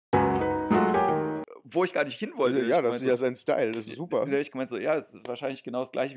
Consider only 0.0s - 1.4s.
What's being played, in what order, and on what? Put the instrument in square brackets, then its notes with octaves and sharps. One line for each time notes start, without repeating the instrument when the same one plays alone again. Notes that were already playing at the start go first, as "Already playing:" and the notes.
[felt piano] C#2 F#2 F#4 B4 G#5
D#4 B4
F#3 G#3 A3 F4 F#4
G4 A#4 C#5 G5 G#5
D#3